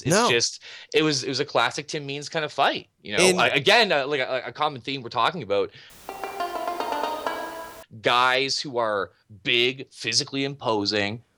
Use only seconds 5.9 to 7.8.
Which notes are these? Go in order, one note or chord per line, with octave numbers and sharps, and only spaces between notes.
G4
G4
F4
E4
F4
D#4
D4
D#4
E4